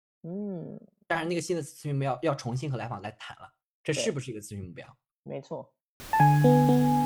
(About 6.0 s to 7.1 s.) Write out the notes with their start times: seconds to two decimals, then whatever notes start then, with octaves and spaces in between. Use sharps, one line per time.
6.13 A5
6.20 D3 G#5
6.44 B3
6.69 B3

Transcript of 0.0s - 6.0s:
嗯，当然那个新的咨询目标要重新和来访来谈了，这是不是一个咨询目标？没错